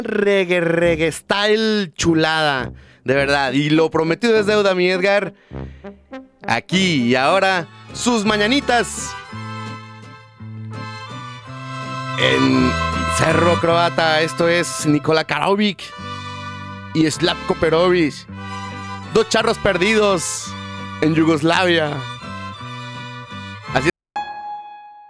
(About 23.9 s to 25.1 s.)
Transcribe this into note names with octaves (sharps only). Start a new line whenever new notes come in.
G#5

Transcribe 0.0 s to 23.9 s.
reggae, reggae style chulada. De verdad. Y lo prometido es deuda, mi Edgar. Aquí y ahora, sus mañanitas. En Cerro Croata, esto es Nikola Karovic y Slavko Perovic. Dos charros perdidos en Yugoslavia. Así